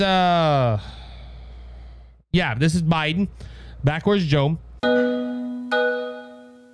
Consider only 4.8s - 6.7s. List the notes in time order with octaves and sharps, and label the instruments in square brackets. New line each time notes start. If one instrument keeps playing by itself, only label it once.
[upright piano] B3 [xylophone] B4 D#5 G#5 D#6 F#6
[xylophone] B4 D#5 G#5 D#6 F#6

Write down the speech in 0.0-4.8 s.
uh yeah, this is Biden. Backwards Joe.